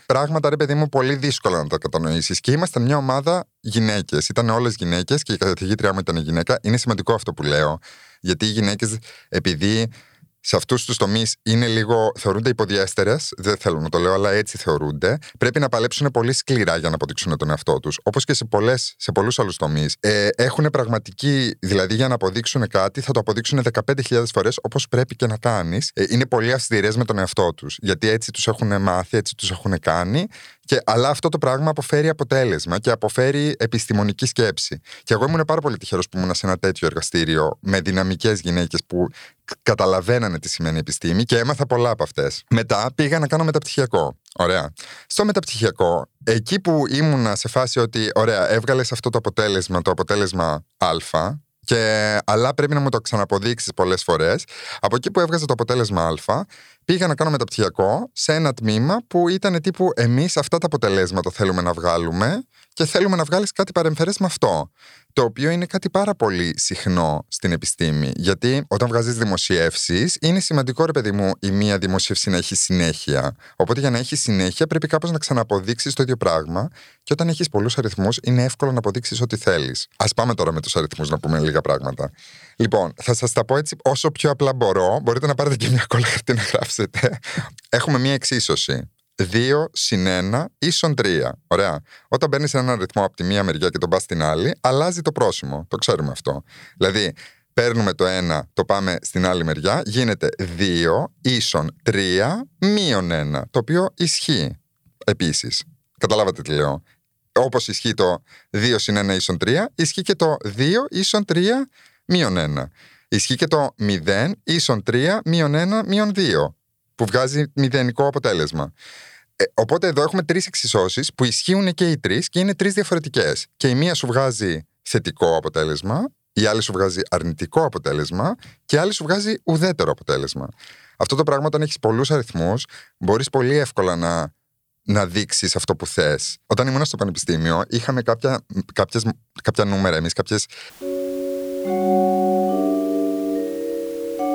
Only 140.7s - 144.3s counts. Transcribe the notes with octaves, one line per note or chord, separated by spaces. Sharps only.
C#4 F#4 C#5
G3 C#4 F#4 C#5 F#5
D4 G4 A#4 E5
E4 A#4 C#5
D4 C#5 F#5